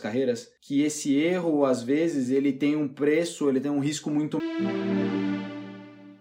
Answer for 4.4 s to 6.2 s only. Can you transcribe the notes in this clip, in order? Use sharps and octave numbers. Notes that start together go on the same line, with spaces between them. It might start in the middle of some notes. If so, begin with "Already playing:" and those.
Already playing: E4
A#2 G3
D4